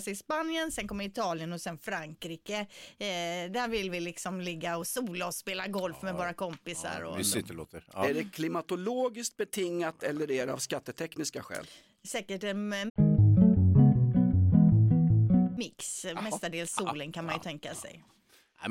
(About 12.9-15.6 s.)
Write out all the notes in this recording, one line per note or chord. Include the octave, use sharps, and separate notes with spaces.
D#3 G#3
G#2
F#3 A3
F#2
C#3 G#3 B3
B2
F#3 B3
F#2
E3 G#3 B3
A2
E3 B3
A2
F#3 B3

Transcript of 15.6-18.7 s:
mix, mestadels solen kan man ju tänka sig. Nej,